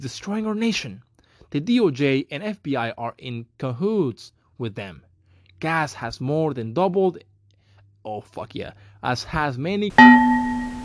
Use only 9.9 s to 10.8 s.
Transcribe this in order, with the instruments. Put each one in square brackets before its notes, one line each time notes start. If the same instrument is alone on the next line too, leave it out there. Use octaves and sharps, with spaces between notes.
[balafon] B3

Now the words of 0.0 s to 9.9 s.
destroying our nation. The DOJ and FBI are in cahoots with them. Gas has more than doubled. Oh, fuck yeah. As has many